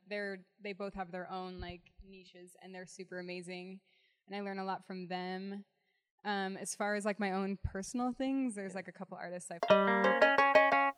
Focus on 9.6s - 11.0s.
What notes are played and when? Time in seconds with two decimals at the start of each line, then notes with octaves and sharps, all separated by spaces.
9.63 F5
9.70 G3 D#5
9.87 A#3
10.04 C#4 C5
10.22 C#4 D#5
10.38 C#4 C#5
10.55 C#4 D#5
10.72 C#4 F5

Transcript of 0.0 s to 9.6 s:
They're they both have their own like niches, and they're super amazing. And I learn a lot from them. Um, as far as like my own personal things, there's like a couple artists I